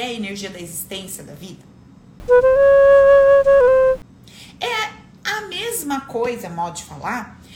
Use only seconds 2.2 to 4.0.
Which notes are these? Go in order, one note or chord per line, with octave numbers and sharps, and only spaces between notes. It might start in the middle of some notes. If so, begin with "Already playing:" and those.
B4
C5
C#5
C#5
B4
C5